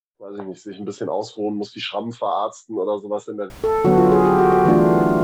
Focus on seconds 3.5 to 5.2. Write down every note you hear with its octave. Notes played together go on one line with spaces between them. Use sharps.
A4
D3 F#3 B3 F#4
F4
G#4
G4
F#4
F#4
E3 A3 D4 F4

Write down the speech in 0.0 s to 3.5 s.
weiß ich nicht, sich ein bisschen ausruhen, muss die Schrammen verarzten oder sowas in der